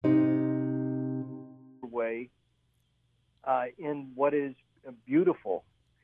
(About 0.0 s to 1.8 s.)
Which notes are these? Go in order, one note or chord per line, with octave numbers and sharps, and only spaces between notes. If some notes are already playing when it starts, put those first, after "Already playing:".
C3 D#4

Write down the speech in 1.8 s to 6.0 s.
way, uh, in what is beautiful,